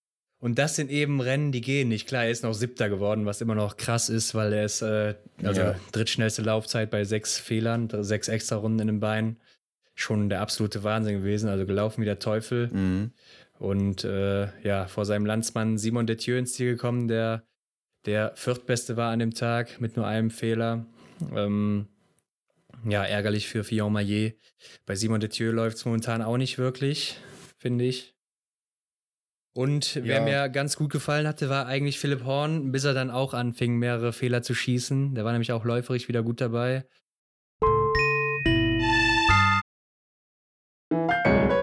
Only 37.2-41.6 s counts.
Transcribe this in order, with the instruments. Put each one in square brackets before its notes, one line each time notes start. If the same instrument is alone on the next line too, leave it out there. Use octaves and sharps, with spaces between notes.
[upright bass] C#2 A2 [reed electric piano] A4 C6
[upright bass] C#3 [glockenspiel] A#6 D#7
[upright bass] G#1 B2 [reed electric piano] E4 [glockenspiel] A#6 F#7
[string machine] A5
[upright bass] G2 [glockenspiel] D#6 F6 C7
[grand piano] E3
F5 G6
D1 C2 G#3 C#5 C#7
B4 C#5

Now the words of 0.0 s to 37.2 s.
Und das sind eben Rennen, die gehen nicht. Klar, er ist noch Siebter geworden, was immer noch krass ist, weil er ist äh, also ja. drittschnellste Laufzeit bei sechs Fehlern, sechs extra Runden in den Beinen schon der absolute Wahnsinn gewesen. Also gelaufen wie der Teufel. Mhm. Und äh, ja, vor seinem Landsmann Simon Detieu ins Ziel gekommen, der der viertbeste war an dem Tag mit nur einem Fehler. Ähm, ja, ärgerlich für Fillon Maillet. Bei Simon Detieu läuft es momentan auch nicht wirklich, finde ich. Und wer ja. mir ganz gut gefallen hatte, war eigentlich Philipp Horn, bis er dann auch anfing, mehrere Fehler zu schießen. Der war nämlich auch läuferig wieder gut dabei.